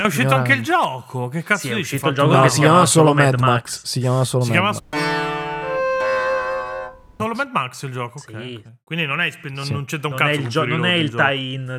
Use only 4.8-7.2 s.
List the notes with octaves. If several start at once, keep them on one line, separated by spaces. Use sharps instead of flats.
D3 E3
C5
B2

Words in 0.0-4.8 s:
È uscito anche il gioco. Che cazzo Sì, è uscito il gioco No, che si chiama solo Mad Max. Max. Si chiama solo Si Mad chiama Max.